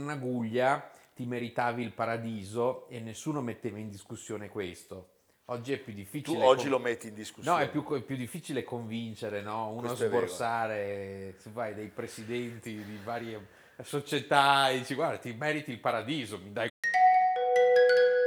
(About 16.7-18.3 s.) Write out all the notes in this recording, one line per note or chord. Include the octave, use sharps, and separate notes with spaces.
A#6
F#5 B6
F#5
B4
B4 B6
B4 G#6
F#6
B4 G#6